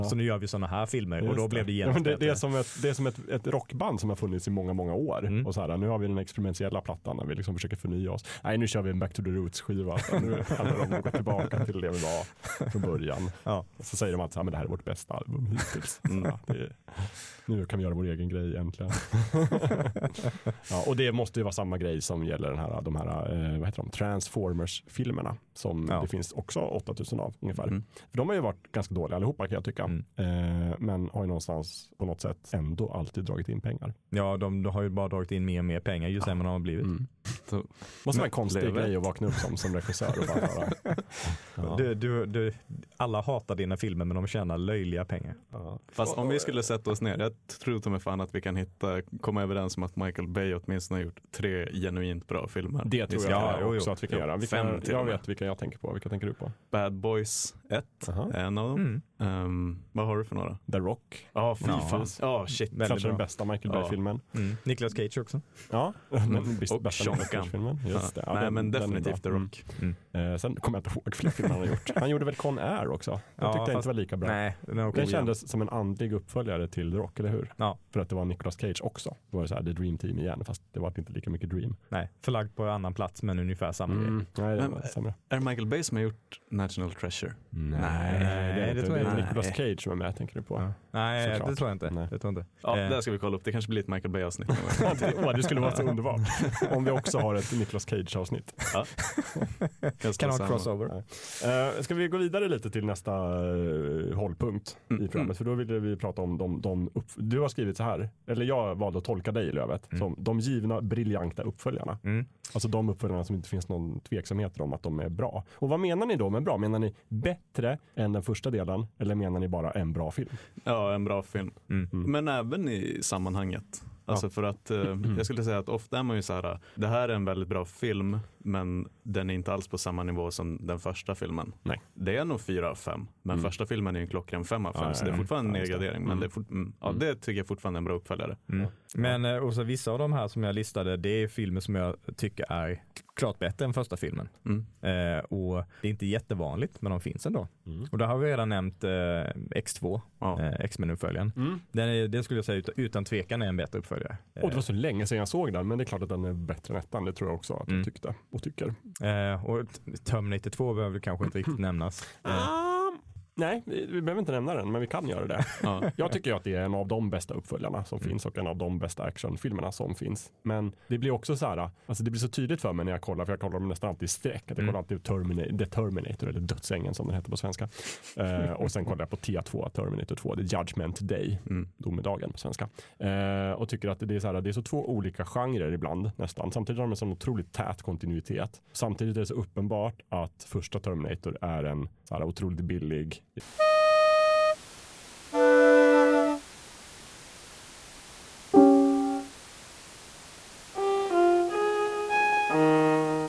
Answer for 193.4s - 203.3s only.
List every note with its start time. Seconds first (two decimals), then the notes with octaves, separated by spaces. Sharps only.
193.60 D#5
195.35 D4 B4 E5
198.54 C#4 G4
200.77 G4
201.14 F4
201.52 G#4
202.11 G#5
202.52 D#3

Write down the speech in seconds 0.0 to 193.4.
Ja. Så nu gör vi sådana här filmer och Just då blev det genast det, det är som, ett, det är som ett, ett rockband som har funnits i många, många år. Mm. Och så här, nu har vi den experimentella plattan när vi liksom försöker förnya oss. Nej, nu kör vi en Back to the Roots skiva. Så nu handlar det om att gå tillbaka till det vi var från början. Ja. Och så säger de att men det här är vårt bästa album hittills. Mm. Det är, nu kan vi göra vår egen grej äntligen. ja, och det måste ju vara samma grej som gäller den här, de här eh, vad heter de? Transformers-filmerna. Som Ja. det finns också 8000 av ungefär. Mm. För de har ju varit ganska dåliga allihopa kan jag tycka. Mm. Eh, men har ju någonstans på något sätt ändå alltid dragit in pengar. Ja, de, de har ju bara dragit in mer och mer pengar ju sämre de har blivit. Mm. Så, Måste vara en konstig lever. grej att vakna upp som, som regissör och bara höra. Ja. Du, du, du, alla hatar dina filmer men de tjänar löjliga pengar. Ja. Fast om vi skulle sätta oss ner, jag tror ta mig fan att vi kan hitta, komma överens om att Michael Bay åtminstone har gjort tre genuint bra filmer. Det tror jag Ja, jo, jo. också att vi kan Jo, göra. Vilka, fem jag vet vilka jag tänker på. Vilka tänker du på? Bad Boys 1, Aha. en av dem. Mm. Ehm, vad har du för några? The Rock. Ja, fy Ja. fan. Ja, shit. Kanske den bästa Michael Ja. Bay-filmen. Mm. Nicolas Cage också. Ja, den bästa Och bästa Sean Nicolas Gunn. Cage-filmen. Just det. Ja, Nej, den- men definitivt The. Rock. Mm. Eh, sen kommer jag inte ihåg fler filmer han har gjort. Han gjorde väl Con Air också. Den Ja, tyckte jag inte var lika bra. Nej, den Den kändes som en andlig uppföljare till The Rock, eller hur? Ja, För att det var Nicolas Cage också. Då var det så här, The Dream Team igen, fast det var inte lika mycket Dream. nej, förlagd på annan plats men ungefär samma grej. Mm. Nej, det Men- var sämre. Är det Michael Bay som har gjort National Treasure? Nej, Nej, det är det inte. tror Det jag är inte. Nicolas. Cage som är med, tänker du på. Ja. Nej, Såklart. det tror jag inte. Nej. Det tror jag inte. Ja, Eh, där ska vi kolla upp. Det kanske blir ett Michael Bay-avsnitt. Åh, det skulle vara så underbart. Om vi också har ett Nicolas Cage-avsnitt. ja. Jag kan ha ett crossover. Uh, ska vi gå vidare lite till nästa eh, hållpunkt Mm, i programmet? mm. För då ville vi prata om de, de upp, Du har skrivit så här, eller jag valde att tolka dig Lövet, Mm. som de givna briljanta uppföljarna. Mm. Alltså de uppföljarna som inte finns någon tveksamhet om att de är bra. Och vad menar ni då med bra? Menar ni bättre än den första delen eller menar ni bara en bra film? Ja, en bra film. Mm. Men även i sammanhanget. Alltså för att eh, jag skulle säga att ofta är man ju så här, det här är en väldigt bra film, men den är inte alls på samma nivå som den första filmen. Nej. Det är nog fyra av fem, men Mm. första filmen är ju en klockren fem av fem, Ja, så ja, det är ja. fortfarande en Ja, det. nedgradering. Men Mm. det, är fort, mm, ja, det tycker jag fortfarande är en bra uppföljare. Mm. Men eh, och så vissa av de här som jag listade, det är filmer som jag tycker är klart bättre än första filmen. Mm. Eh, och det är inte jättevanligt, men de finns ändå. Mm. Och där har vi redan nämnt eh, X2, Ja. eh, X-Men-uppföljaren. Mm. Den är, det skulle jag säga utan, utan tvekan är en bättre uppföljare. Och det var så länge sedan jag såg den, men det är klart att den är bättre än ettan. Det tror jag också att Mm. jag tyckte och tycker. Eh, och Terminator 2 behöver kanske inte riktigt nämnas. Eh, Ah, nej, vi, behöver inte nämna den, men vi kan göra det. Ja. Jag tycker att det är en av de bästa uppföljarna som finns och en av de bästa actionfilmerna som finns. Men det blir också så här, alltså det blir så tydligt för mig när jag kollar, för jag kollar dem nästan alltid i sträck. Jag Mm. kollar alltid Terminator, The Terminator, eller Dödsängen som den heter på svenska. Eh, och sen kollar jag på T2, Terminator 2, The Judgment Day, Mm. domedagen på svenska. Eh, och tycker att det är, så här, det är så två olika genrer ibland nästan. Samtidigt har de en sån otroligt tät kontinuitet. Samtidigt är det så uppenbart att första Terminator är en så här, otroligt billig,